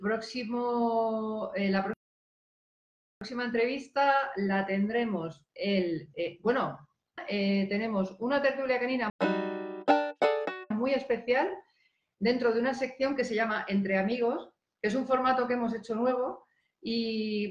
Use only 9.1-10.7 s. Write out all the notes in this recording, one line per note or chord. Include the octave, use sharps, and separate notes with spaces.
F#3 G3 D#4 F#4
D4 A#4 G5 A5
G#4 A4 D5 F#5
F#4